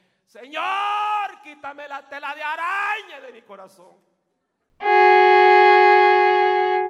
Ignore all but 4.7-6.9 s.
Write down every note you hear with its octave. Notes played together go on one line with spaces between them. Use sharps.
F#4 G#4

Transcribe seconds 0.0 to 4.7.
Señor, quítame la tela de araña de mi corazón.